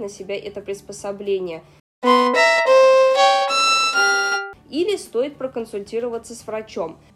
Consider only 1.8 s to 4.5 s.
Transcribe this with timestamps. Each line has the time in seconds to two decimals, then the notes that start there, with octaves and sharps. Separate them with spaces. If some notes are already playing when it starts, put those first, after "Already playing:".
2.04 B3 C6
2.35 E5 A#5
2.67 C5
3.17 C#5 G5
3.49 E6
3.94 G4 F6